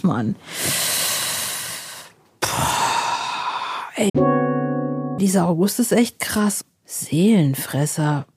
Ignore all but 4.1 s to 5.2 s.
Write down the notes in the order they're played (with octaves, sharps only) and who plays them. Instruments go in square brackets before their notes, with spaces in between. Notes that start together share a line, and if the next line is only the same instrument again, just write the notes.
[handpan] D3 B3 C4 F#4 C#5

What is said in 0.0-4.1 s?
Mann. Puh, ey,